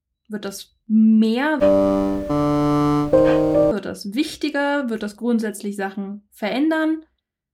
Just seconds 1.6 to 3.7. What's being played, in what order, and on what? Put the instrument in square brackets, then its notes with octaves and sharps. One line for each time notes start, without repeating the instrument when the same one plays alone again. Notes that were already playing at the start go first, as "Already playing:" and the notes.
Already playing: [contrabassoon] G2 [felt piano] D5
[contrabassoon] D3
[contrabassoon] D#3 [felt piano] C5
[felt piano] D5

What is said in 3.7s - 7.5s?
Wird das wichtiger? Wird das grundsätzlich Sachen verändern?